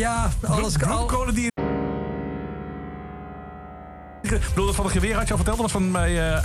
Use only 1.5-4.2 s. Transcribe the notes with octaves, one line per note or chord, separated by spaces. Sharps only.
A1 D2 C#3 G3 G#3 A#4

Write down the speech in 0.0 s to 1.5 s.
Ja, alles Bloem- bloemkolen die...